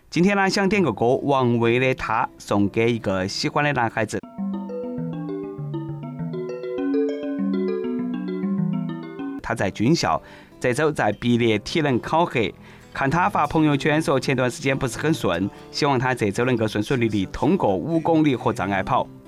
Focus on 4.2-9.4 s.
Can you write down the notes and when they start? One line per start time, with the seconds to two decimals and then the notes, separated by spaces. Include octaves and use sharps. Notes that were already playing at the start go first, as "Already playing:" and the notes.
4.23 B3
4.38 G3
4.54 E4
4.69 B4
4.84 B3
4.98 E3
5.13 D4
5.29 G4
5.43 A3
5.58 D3
5.74 E4
5.89 D3
6.03 B3
6.19 E3
6.33 F#4
6.49 B4
6.63 F#4
6.78 C#4
6.94 A4
7.09 D5
7.23 C#4
7.39 G3
7.54 F#4
7.68 A4
7.84 B3
7.99 F#3
8.14 D4
8.28 F#4
8.43 G3
8.58 E3
8.73 B3
8.89 E4
9.03 G4
9.19 C#4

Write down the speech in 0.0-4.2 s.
今天呢，想点个歌，王威的《他》，送给一个喜欢的男孩子。